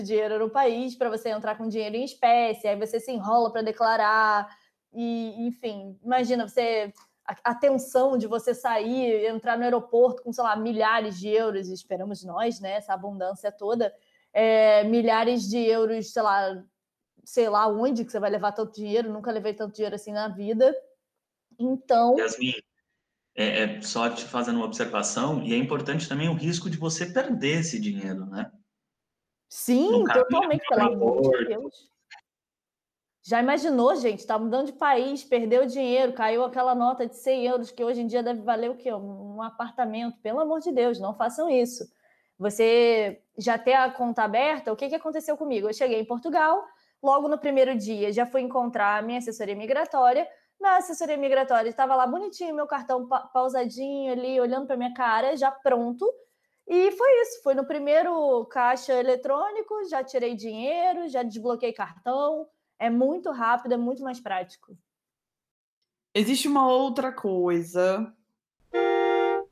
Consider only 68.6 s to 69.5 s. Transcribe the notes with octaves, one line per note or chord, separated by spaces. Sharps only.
F4 G4 A#4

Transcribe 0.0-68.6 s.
dinheiro no país para você entrar com dinheiro em espécie, aí você se enrola para declarar e, enfim, imagina você a, tensão de você sair, entrar no aeroporto com, sei lá, milhares de euros, esperamos nós, né? Essa abundância toda, é, milhares de euros, sei lá, sei lá onde que você vai levar tanto dinheiro, nunca levei tanto dinheiro assim na vida. Então. Yasmin, é, é, só te fazendo uma observação, e é importante também o risco de você perder esse dinheiro, né? Sim, totalmente, pelo amor de Deus. Já imaginou, gente? Está mudando de país, perdeu dinheiro, caiu aquela nota de 100 euros que hoje em dia deve valer o quê? Um apartamento. Pelo amor de Deus, não façam isso. Você já ter a conta aberta, o que, que aconteceu comigo? Eu cheguei em Portugal, logo no primeiro dia já fui encontrar a minha assessoria migratória. Na assessoria migratória estava lá bonitinho, meu cartão pa pausadinho ali, olhando para minha cara, já pronto. E foi isso, foi no primeiro caixa eletrônico, já tirei dinheiro, já desbloqueei cartão, é muito rápido, é muito mais prático. Existe uma outra coisa